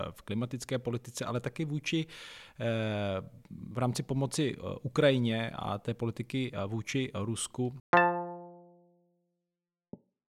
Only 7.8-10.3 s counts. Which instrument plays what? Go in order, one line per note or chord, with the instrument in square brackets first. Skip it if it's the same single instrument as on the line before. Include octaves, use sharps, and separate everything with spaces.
[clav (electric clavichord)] F3 A5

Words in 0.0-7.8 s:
v klimatické politice, ale taky vůči v rámci pomoci Ukrajině a té politiky vůči Rusku.